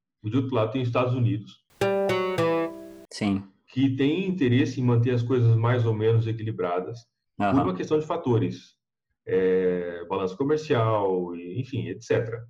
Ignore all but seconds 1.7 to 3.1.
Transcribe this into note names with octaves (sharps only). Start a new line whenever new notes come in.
G3
F#3
E3